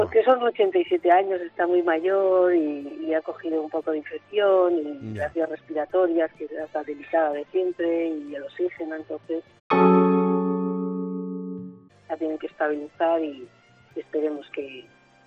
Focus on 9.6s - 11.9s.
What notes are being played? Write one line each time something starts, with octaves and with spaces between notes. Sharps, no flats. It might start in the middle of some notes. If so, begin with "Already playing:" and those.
F#3 C#4 G#4 A4 C#6 D#6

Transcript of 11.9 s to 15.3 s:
la tienen que estabilizar y, esperemos que,